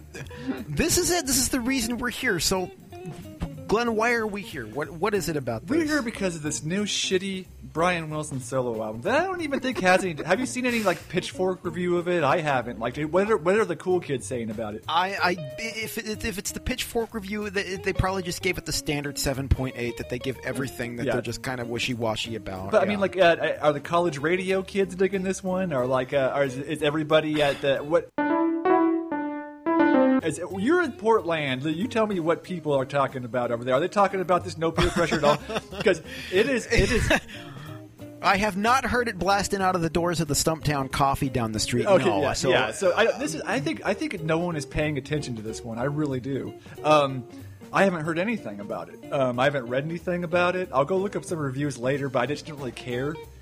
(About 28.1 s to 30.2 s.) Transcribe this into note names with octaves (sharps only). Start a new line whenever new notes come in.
D4
E4
F#4
E4
D4
E4
D4
C4